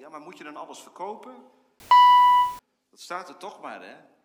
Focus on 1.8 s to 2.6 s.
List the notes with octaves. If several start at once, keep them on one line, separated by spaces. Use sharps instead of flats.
B5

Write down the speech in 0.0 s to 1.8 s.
Ja, maar moet je dan alles verkopen?